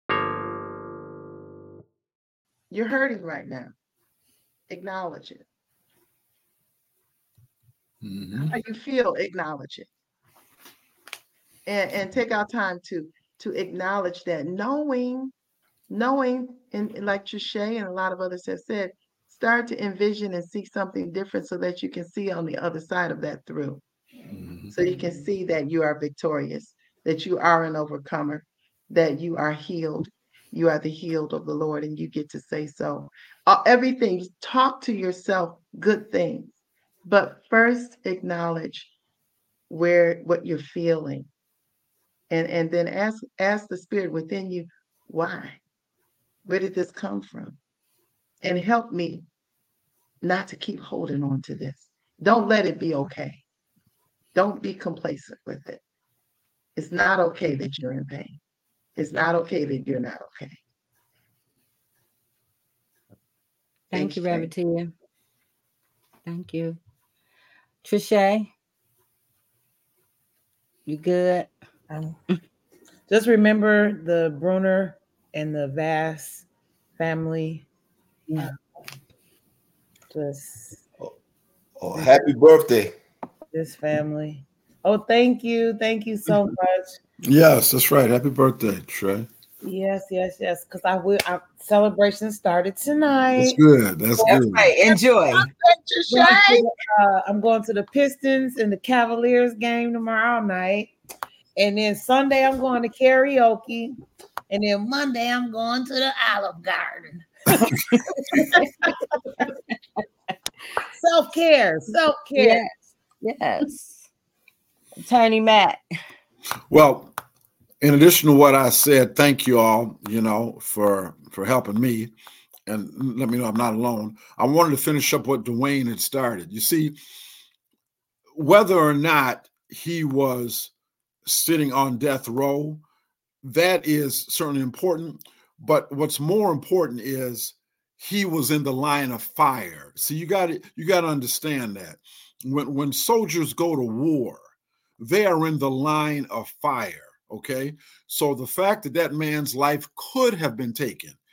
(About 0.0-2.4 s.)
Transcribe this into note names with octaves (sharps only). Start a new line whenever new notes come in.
G1 F3 A#3 C#5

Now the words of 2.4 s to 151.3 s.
you're hurting right now. Acknowledge it. Mm-hmm. How you feel, acknowledge it. And, and take our time to to acknowledge that, knowing, knowing, and like Trisha and a lot of others have said, start to envision and see something different so that you can see on the other side of that through. Mm-hmm. So you can see that you are victorious, that you are an overcomer, that you are healed. You are the healed of the Lord, and you get to say so. Uh, everything, talk to yourself good things, but first acknowledge where what you're feeling and and then ask ask the spirit within you why? Where did this come from? And help me not to keep holding on to this. Don't let it be okay. Don't be complacent with it. It's not okay that you're in pain. It's not okay that you're not okay. Thank, you Reverend Tia. thank you. Trisha you good um, just remember the Bruner and the Vass family. Yeah. Just oh, oh, happy birthday. This family. Oh, thank you. Thank you so much. Yes, that's right. Happy birthday, Trey. Yes, yes, yes. Because I will. Our celebration started tonight. That's good. That's, that's good. Right. Enjoy. Uh, I'm going to the Pistons and the Cavaliers game tomorrow night. And then Sunday I'm going to karaoke. And then Monday I'm going to the Olive Garden. self care, self care. Yes. yes. Attorney Mack. Well, in addition to what I said, thank you all, you know, for for helping me and let me know I'm not alone. I wanted to finish up what Dwayne had started. You see, whether or not he was sitting on death row. That is certainly important. But what's more important is he was in the line of fire. See, you got to you got to understand that when when soldiers go to war, they are in the line of fire. Okay, so the fact that that man's life could have been taken,